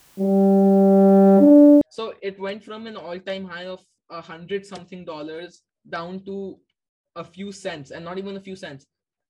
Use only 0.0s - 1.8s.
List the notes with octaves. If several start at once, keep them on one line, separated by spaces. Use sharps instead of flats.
G3
D4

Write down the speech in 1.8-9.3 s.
so it went from an all-time high of a hundred something dollars down to a few cents, and not even a few cents,